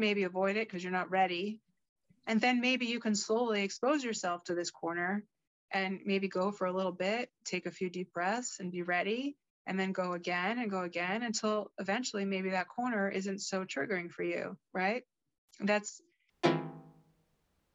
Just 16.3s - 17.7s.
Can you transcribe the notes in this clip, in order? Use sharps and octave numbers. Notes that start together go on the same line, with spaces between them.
D#3 E3 G#3 C4 E4 F4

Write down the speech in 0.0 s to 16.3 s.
maybe avoid it because you're not ready and then maybe you can slowly expose yourself to this corner and maybe go for a little bit, take a few deep breaths and be ready, and then go again and go again until eventually maybe that corner isn't so triggering for you, right? That's,